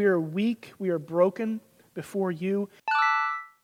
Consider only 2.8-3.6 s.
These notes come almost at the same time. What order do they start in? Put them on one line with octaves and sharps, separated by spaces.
A5 F#6 D6 E6 B6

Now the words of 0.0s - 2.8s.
are weak, we are broken before you.